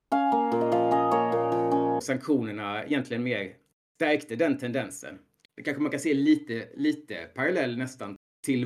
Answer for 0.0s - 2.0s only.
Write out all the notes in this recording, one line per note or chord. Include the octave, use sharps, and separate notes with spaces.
C#4 F5
A#3
A#2
D#5
F3 F5
C#4 D#5
A#3 C#5
A#2
F3
C#4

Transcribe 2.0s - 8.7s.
sanktionerna egentligen mer stärkte den tendensen. Det kanske man kan se lite, lite parallell nästan till